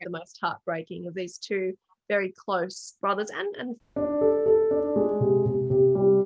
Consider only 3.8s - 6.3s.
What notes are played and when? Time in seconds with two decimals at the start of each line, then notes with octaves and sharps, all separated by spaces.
3.96 D4
4.21 A4
4.46 A4
4.71 D4
4.96 G#3
5.20 C3
5.45 C3
5.70 C3
5.95 G3